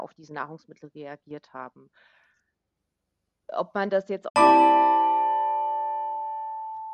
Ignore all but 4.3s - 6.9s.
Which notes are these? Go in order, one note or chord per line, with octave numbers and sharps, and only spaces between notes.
C4 E4 G4 D5 A5 B5 D6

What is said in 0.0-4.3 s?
auf diese Nahrungsmittel reagiert haben. Ob man das jetzt